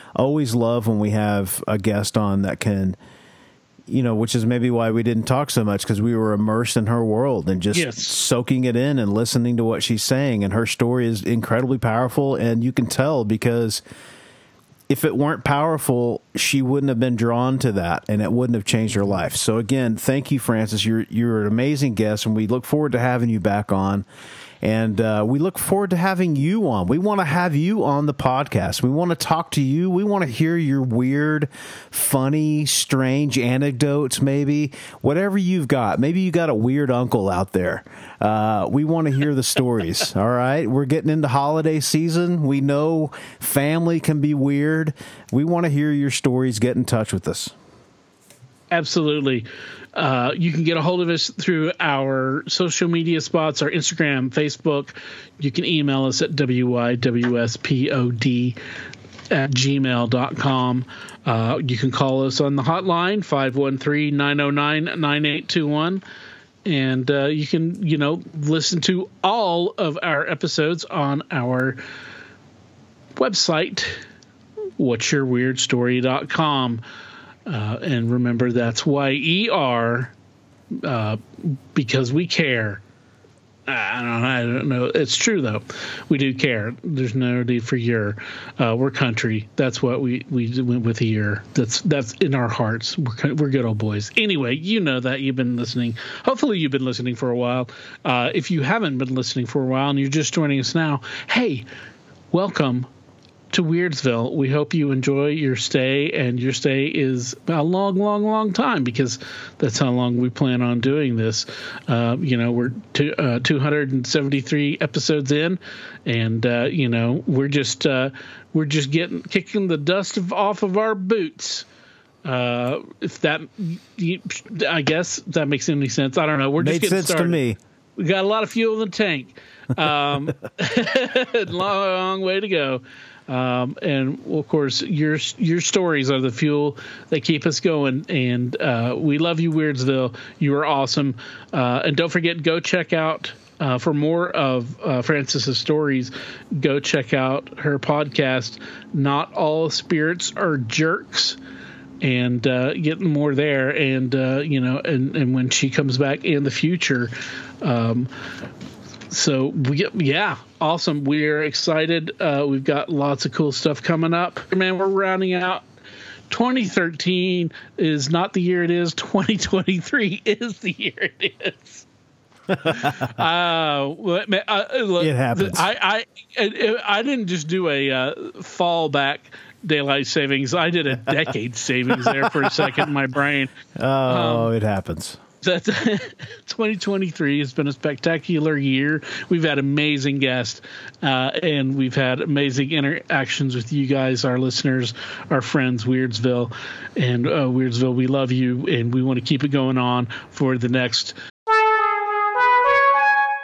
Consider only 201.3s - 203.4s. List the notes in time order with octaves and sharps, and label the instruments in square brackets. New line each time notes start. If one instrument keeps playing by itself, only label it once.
[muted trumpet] A4
G#4
G#4
B4
C#5
G#5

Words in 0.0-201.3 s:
always love when we have a guest on that can you know which is maybe why we didn't talk so much because we were immersed in her world and just Yes. soaking it in and listening to what she's saying and her story is incredibly powerful and you can tell because if it weren't powerful, she wouldn't have been drawn to that, and it wouldn't have changed her life. So again, thank you, Frances. You're you're an amazing guest, and we look forward to having you back on. And uh, we look forward to having you on. We want to have you on the podcast. We want to talk to you. We want to hear your weird, funny, strange anecdotes, maybe. Whatever you've got. Maybe you got a weird uncle out there. Uh, we want to hear the stories. all right. We're getting into holiday season. We know family can be weird. We want to hear your stories. Get in touch with us. Absolutely. Uh, you can get a hold of us through our social media spots, our Instagram, Facebook. You can email us at wywspod at gmail.com. Uh, you can call us on the hotline, 513 909 9821. And uh, you can, you know, listen to all of our episodes on our website, what'syourweirdstory.com. Uh, and remember, that's Y E R uh, because we care. I don't, know, I don't know. It's true though. We do care. There's no need for your. Uh, we're country. That's what we we went with here. That's that's in our hearts. We're we're good old boys. Anyway, you know that you've been listening. Hopefully, you've been listening for a while. Uh, if you haven't been listening for a while and you're just joining us now, hey, welcome to Weirdsville. We hope you enjoy your stay, and your stay is a long, long, long time because that's how long we plan on doing this. Uh, you know, we're to, uh, 273 episodes in, and uh, you know we're just uh, we're just getting kicking the dust of, off of our boots. Uh, if that, I guess that makes any sense. I don't know. We're just Made getting sense started. to me. We got a lot of fuel in the tank. Um, long way to go. Um, and of course, your your stories are the fuel that keep us going. And uh, we love you, Weirdsville. You are awesome. Uh, and don't forget, go check out uh, for more of uh, Frances's stories. Go check out her podcast. Not all spirits are jerks. And uh, get more there, and uh, you know, and, and when she comes back in the future, um, so we yeah awesome. We're excited. Uh, we've got lots of cool stuff coming up. Man we're rounding out. 2013 is not the year it is. 2023 is the year it is. Uh, look, it happens. I, I, I didn't just do a uh, fallback daylight savings. I did a decade savings there for a second in my brain. Oh, um, it happens that 2023 has been a spectacular year. We've had amazing guests, uh, and we've had amazing interactions with you guys, our listeners, our friends, Weirdsville, and uh, Weirdsville. We love you, and we want to keep it going on for the next